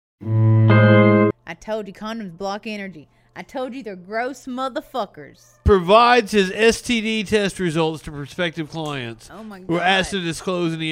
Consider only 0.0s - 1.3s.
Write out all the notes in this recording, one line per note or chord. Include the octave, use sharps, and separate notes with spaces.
A2
G#3 E4 C5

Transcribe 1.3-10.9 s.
I told you. Condoms block energy. I told you they're gross motherfuckers. provides his STD test results to prospective clients Oh my god. who are asked to disclose any